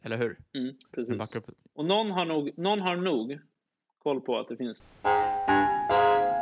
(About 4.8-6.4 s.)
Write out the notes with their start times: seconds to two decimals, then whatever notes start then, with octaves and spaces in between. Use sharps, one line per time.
5.05 G#2 G5
5.48 G2 G#5
5.90 G#2 F5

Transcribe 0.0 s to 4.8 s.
eller hur? Mm, precis. Och någon har, nog, någon har nog koll på att det finns